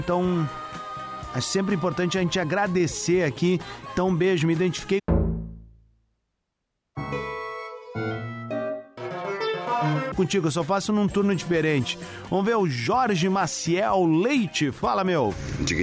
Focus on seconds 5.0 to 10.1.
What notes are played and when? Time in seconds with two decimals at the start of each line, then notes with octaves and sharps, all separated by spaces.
5.08 A1 E2
6.97 C#2 E5 C#6
7.12 A4 B4
7.95 A2 F5 F#5
8.11 A#2 E5 G7
8.50 C#4 G4 D#5
8.97 A#2
9.11 F3
9.25 G3
9.40 A4
9.54 F3
9.67 A#3
9.81 D3
9.95 C4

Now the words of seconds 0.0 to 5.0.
então Acho sempre importante a gente agradecer aqui. Então, um beijo, me identifiquei